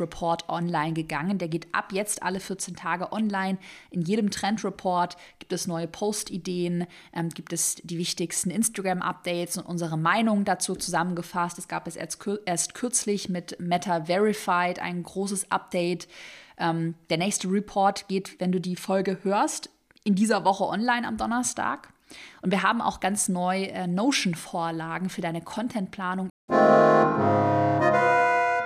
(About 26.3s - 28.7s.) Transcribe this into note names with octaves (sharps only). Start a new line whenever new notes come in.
D#3 G#3 A3 C4 F4
G#2 C#3
F4 D#5
B4 F5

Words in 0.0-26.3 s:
Report online gegangen. Der geht ab jetzt alle 14 Tage online. In jedem Trend Report gibt es neue Post-Ideen, ähm, gibt es die wichtigsten Instagram-Updates und unsere Meinung dazu zusammengefasst. Es gab es erst, erst kürzlich mit Meta Verified ein großes Update. Ähm, der nächste Report geht, wenn du die Folge hörst, in dieser Woche online am Donnerstag. Und wir haben auch ganz neu äh, Notion-Vorlagen für deine Contentplanung